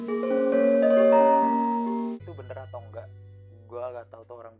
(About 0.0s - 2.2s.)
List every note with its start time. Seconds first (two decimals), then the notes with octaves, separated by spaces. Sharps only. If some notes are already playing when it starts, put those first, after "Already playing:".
Already playing: A#3
0.08 G#4
0.23 C5
0.30 C#4
0.52 A#3 C#5
0.75 A#3
0.82 D#5
0.90 C#5
0.97 G4 D#5
1.12 A#5
1.20 C#4
1.42 A#3
1.64 A#3
1.86 G4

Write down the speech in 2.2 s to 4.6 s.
itu bener atau enggak gue gak tahu tuh orang